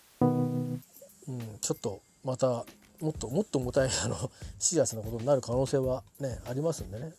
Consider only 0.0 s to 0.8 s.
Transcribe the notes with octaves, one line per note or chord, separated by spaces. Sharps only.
B2 D#3 B3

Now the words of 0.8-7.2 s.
うん、ちょっとまたもっともっと重たいあのシリアスなことになる可能性はねありますんでね。